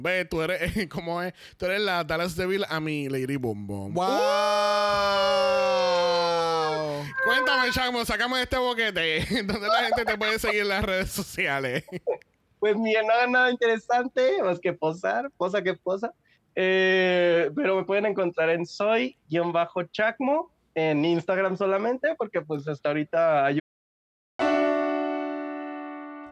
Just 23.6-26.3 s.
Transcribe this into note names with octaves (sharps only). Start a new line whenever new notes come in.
D4 F#4 E5 F#5